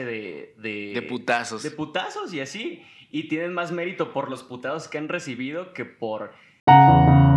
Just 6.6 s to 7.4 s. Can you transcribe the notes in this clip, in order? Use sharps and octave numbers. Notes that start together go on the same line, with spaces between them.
C#3 F#5 A#5
E2
C#3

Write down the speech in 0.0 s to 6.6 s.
de... De, De putazos. De putazos y así. Y tienen más mérito por los putazos que han recibido que por